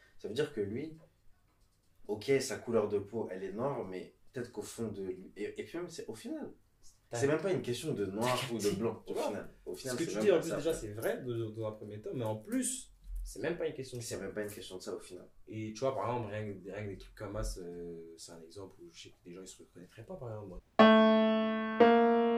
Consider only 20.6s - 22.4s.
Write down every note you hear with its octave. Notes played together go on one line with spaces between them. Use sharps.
A3
A#3